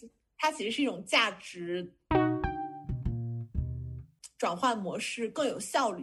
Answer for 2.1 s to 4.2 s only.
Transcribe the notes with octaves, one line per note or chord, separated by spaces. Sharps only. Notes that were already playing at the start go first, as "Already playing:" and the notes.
B2 D#4 F#4
D3 G5
B2
A#2
D#2 B2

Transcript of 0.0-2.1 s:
它其实是一种价值